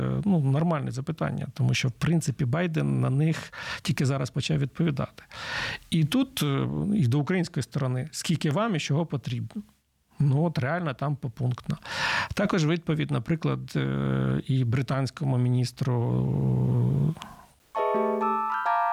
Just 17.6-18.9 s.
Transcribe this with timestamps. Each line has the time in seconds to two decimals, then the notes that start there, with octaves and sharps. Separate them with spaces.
17.75 G#4 B4 D#5 E5 A5 C#6
17.94 A3 G4
18.21 A5 D6 E6
18.50 B5 F6 G6
18.66 F5 A5 A#5 D6 G#6